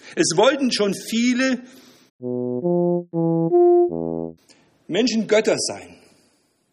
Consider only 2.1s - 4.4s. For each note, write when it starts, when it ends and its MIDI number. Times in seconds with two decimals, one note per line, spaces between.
2.22 2.59 47
2.62 2.97 53
3.14 3.49 52
3.51 3.84 65
3.91 4.27 40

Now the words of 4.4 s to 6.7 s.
Menschen Götter sein.